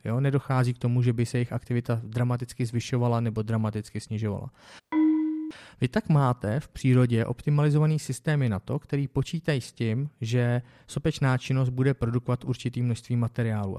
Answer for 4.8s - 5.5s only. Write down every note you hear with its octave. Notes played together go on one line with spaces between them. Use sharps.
D#4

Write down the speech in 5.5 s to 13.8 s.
Vy tak máte v přírodě optimalizovaný systémy na to, který počítají s tím, že sopečná činnost bude produkovat určitý množství materiálu.